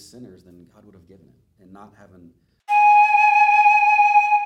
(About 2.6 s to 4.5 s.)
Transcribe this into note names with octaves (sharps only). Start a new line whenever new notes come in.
G#5
G#5